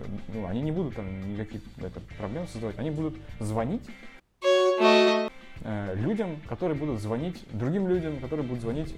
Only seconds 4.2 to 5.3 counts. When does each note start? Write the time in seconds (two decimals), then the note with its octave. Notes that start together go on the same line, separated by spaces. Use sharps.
4.43 F#4 C#5
4.79 A3 F#4 D#5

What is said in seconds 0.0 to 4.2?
ну, они не будут там никаких это, проблем создавать. Они будут звонить